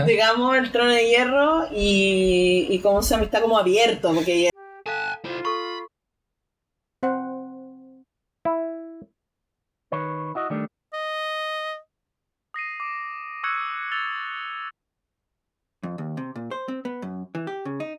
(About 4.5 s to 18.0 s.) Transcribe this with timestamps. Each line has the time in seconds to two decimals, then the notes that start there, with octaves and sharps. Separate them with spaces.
4.53 G4
4.86 A4 F5 G#5 A5 F#6
5.25 E4 F4 C5
5.45 A4 B5 C#6
7.03 C4 C5 F#5
8.45 E4
9.92 D#3 B4 C#5
10.35 E4 F#4 D#5
10.50 D#3 G3 A3 D4
10.93 D#5
12.54 D#6 A#6 C7 D#7
12.80 D6 D7
13.43 C#6 D#6 E6 F#6 G#6 C#7
13.92 E6 A6 F7 G7
15.83 F2
15.98 D#2
16.17 C3
16.36 A#2
16.51 C5
16.68 C4
16.85 B3
17.02 F#2
17.35 E3
17.47 G4
17.65 C#3
17.80 D#4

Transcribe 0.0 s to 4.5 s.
digamos, el trono de hierro, y, y como se llama, está como abierto, porque ya